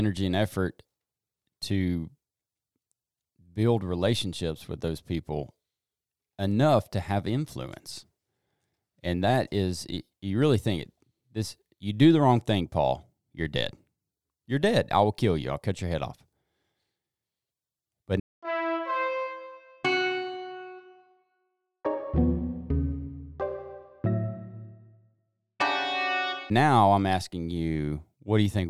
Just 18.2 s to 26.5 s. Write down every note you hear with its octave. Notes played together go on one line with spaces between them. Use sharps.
E4
C5
F#4
D#4 G#4 C#5 D5 A#5
D#2 A#2 F3 B3
D#2 C#3
G4 C5 D5
A2 F#3 E5 A#6
C#3 D4 F#4 G4 F#5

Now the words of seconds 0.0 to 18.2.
energy, and effort to build relationships with those people enough to have influence. And that is, you really think it, this, you do the wrong thing, Paul, you're dead. You're dead. I will kill you. I'll cut your head off. But